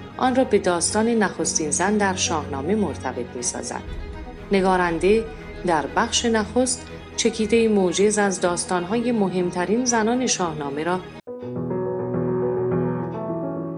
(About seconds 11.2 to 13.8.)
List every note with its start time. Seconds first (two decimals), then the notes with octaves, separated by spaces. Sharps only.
11.27 B3
11.42 B2
11.56 E2
11.70 F#3
11.85 B3
11.99 B2
12.14 E2
12.27 F#3
12.42 B3
12.57 B2
12.71 E2
12.85 F#3
13.00 E3
13.14 A3
13.28 E3
13.42 C#4
13.56 E3